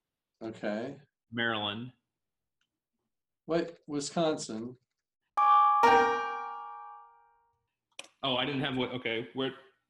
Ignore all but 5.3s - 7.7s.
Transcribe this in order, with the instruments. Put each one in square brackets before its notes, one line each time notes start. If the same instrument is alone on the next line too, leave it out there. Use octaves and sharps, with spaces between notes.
[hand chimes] G#5 C#6 D6
[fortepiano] A#4 G5